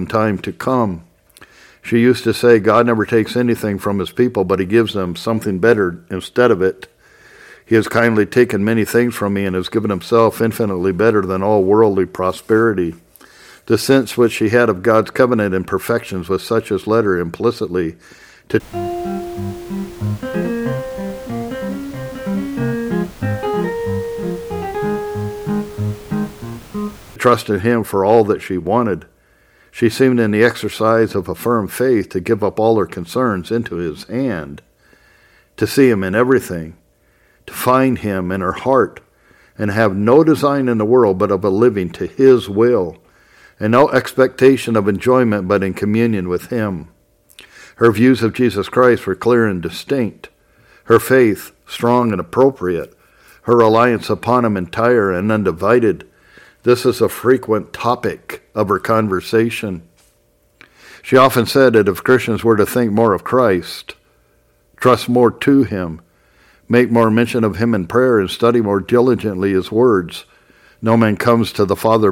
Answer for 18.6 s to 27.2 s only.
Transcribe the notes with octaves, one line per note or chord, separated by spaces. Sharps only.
G2 F4
G3
G2
G3
G#2
C4
F3 G#3
A#3
C3 C4
G3
A#2 A#3
C4
G3
C#4
C3 C4
C4
G3
C#4
C3 A#3
F3 G#3
G#2 C4
G#4
F3 G#3
A#4
G2
F3 G#3
F2 G#4
G4
G#4
D#3 G#3
G#2
D#3 G#3
G#2
D#3 G#3
A#2
G#3